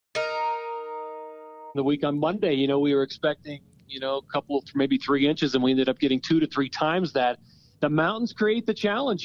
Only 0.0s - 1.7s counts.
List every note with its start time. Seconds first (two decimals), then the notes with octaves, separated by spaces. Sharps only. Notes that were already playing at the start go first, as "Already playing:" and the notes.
0.15 D#4 A#4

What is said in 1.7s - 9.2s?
the week on Monday. You know, we were expecting, you know, a couple, maybe three inches, and we ended up getting two to three times that. The mountains create the challenge